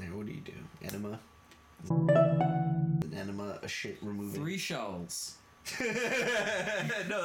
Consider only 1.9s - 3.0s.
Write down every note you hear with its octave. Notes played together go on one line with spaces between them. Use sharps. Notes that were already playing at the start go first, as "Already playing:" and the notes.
Already playing: D2 C#3 E3
D5
E5
F#5